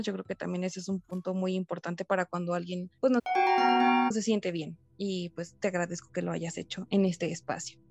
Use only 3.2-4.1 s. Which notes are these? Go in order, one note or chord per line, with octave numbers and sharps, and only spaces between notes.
F#5
F#4 G5
A#5
B3 A#5
A#5
B3 G5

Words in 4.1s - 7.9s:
se siente bien y pues te agradezco que lo hayas hecho en este espacio.